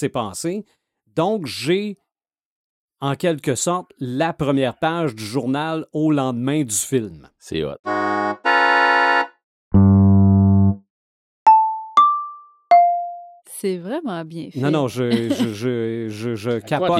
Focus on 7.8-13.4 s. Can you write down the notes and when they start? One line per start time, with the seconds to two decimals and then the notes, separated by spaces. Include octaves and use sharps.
7.86 G#2 G#3 F#4
8.45 C#4 F4 A4 B4 A#5
9.74 G2
11.47 A5
11.97 D6
12.71 F5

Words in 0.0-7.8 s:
s'est passé. Donc, j'ai, en quelque sorte, la première page du journal au lendemain du film. C'est hot.